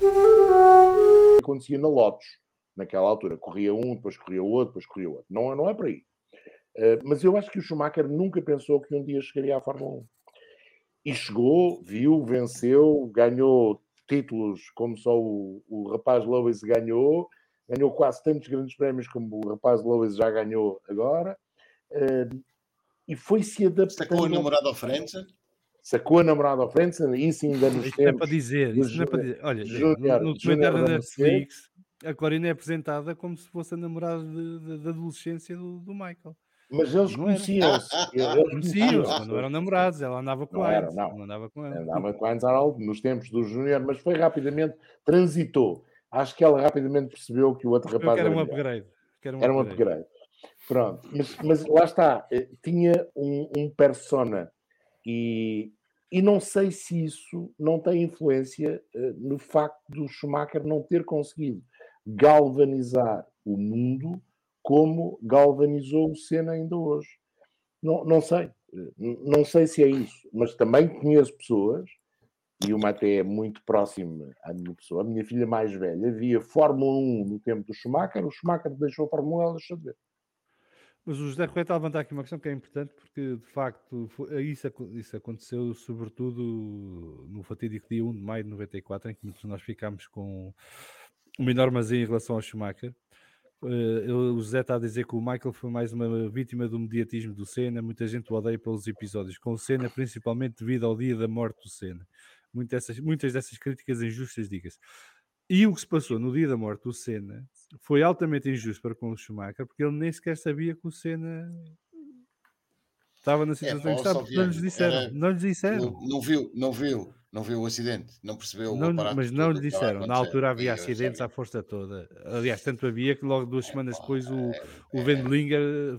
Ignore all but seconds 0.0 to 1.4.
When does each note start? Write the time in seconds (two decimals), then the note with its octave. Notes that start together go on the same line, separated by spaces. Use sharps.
0.01 G4
0.13 G4
0.24 A4
0.37 G4
0.48 F#4
0.95 G#4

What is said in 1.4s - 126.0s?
acontecia na Lotus naquela altura. Corria um, depois corria outro, depois corria outro. Não, não é por aí. Uh, mas eu acho que o Schumacher nunca pensou que um dia chegaria à Fórmula 1. E chegou, viu, venceu, ganhou títulos como só o, o rapaz Lewis ganhou, ganhou quase tantos grandes prémios como o rapaz Lewis já ganhou agora, uh, e foi-se adaptando. Sacou a namorada ao França? Sacou a namorada ao França, isso ainda nos Isso não é para dizer, isso não é para dizer. Olha, no, no documentário da Netflix, a Corina é apresentada como se fosse a namorada da adolescência do, do Michael. Mas eles conheciam-se. Conheciam-se, não eram namorados, ela andava com não eles. Não, não andava com ele. Andava com Heinz Harald nos tempos do Júnior, mas foi rapidamente, transitou. Acho que ela rapidamente percebeu que o outro rapaz era, um upgrade. Era um, era um upgrade. Pronto, mas, mas, lá está, eh, tinha um, um persona e, e não sei se isso não tem influência uh, no facto do Schumacher não ter conseguido galvanizar o mundo como galvanizou o Senna ainda hoje. Não, não sei, não sei se é isso, mas também conheço pessoas, e uma até é muito próxima à minha pessoa, a minha filha mais velha, via Fórmula 1 no tempo do Schumacher, o Schumacher deixou a Fórmula 1, ela deixou de ver. Mas o José Correia está a levantar aqui uma questão que é importante, porque de facto isso, isso aconteceu sobretudo no fatídico dia 1 de maio de 94, em que nós ficámos com uma enorme em relação ao Schumacher. Uh, o José está a dizer que o Michael foi mais uma vítima do mediatismo do Senna. Muita gente o odeia pelos episódios com o Senna, principalmente devido ao dia da morte do Senna. Muitas dessas, muitas dessas críticas injustas, diga-se. E o que se passou no dia da morte do Senna foi altamente injusto para com o Schumacher, porque ele nem sequer sabia que o Senna estava na situação é, que estava. Não lhes disseram. Era, não lhes disseram. Não, não, viu, não viu não viu o acidente, não percebeu não, Mas não lhe disseram, na altura havia acidentes à força toda. Aliás, tanto havia que logo duas semanas depois o, é, o é. Wendlinger